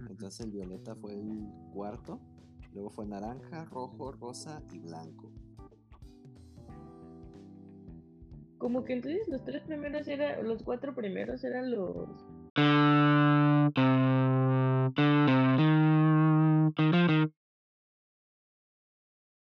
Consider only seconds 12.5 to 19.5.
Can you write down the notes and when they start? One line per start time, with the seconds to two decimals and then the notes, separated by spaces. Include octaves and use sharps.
12.58 D3
13.77 C3
14.98 D3
15.28 C3
15.58 D#3
16.79 D#3
16.93 F3
17.09 D#3